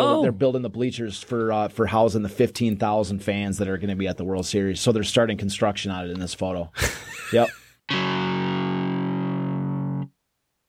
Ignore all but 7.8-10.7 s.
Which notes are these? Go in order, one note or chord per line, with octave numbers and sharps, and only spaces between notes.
C#3 F#3